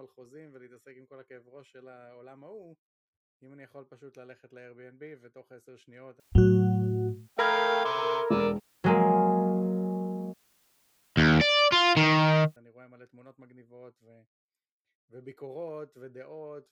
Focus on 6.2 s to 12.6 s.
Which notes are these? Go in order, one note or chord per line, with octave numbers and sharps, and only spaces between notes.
A2 F#3 F#4
A3 A4 A#4 F5 G5 B5 G#6
E5 C6 D6
E1 D5 E6
F#3 G#3 A#3
D#2
D5
F4
D#3